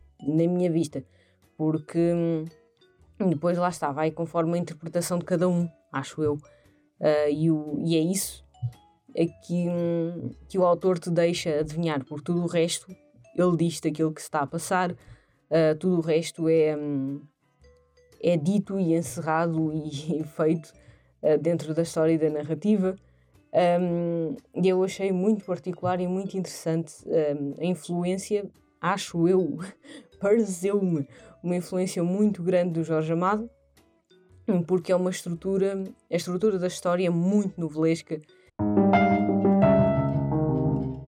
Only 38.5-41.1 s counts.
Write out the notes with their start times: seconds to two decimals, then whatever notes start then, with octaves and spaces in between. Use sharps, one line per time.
38.59 G#2
38.77 G3
38.93 G#2 F5
39.10 G#2
39.29 G3
39.45 G3
39.62 C#2 E5
39.79 C#2
39.97 C#2
40.14 C#2
40.31 D#3
40.49 C3
40.65 C#2